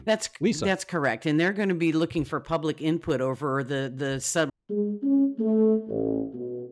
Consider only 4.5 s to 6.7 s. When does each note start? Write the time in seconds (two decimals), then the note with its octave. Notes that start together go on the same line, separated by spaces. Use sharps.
4.70 G#3
5.03 C#4
5.39 A3
5.89 A1
6.34 B2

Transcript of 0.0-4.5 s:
That's Lisa. That's correct, and they're going to be looking for public input over the the sub